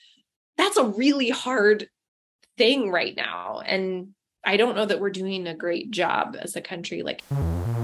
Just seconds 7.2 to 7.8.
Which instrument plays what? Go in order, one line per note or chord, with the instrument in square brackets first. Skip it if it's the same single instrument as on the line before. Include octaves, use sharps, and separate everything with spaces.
[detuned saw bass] C#3
E2
F2
A#2